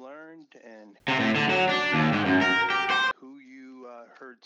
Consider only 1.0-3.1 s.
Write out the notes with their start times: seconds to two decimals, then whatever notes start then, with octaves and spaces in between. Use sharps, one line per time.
1.08 C3
1.20 A2
1.36 D3
1.49 F#3
1.69 D4
1.94 D#2
2.13 G#2
2.26 F#2
2.41 A#4
2.70 G4
2.90 C5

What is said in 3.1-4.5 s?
who you uh, heard